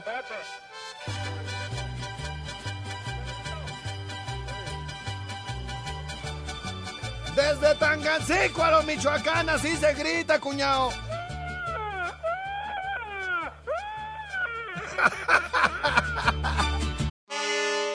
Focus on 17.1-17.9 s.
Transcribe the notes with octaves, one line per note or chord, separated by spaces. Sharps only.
G#3 D4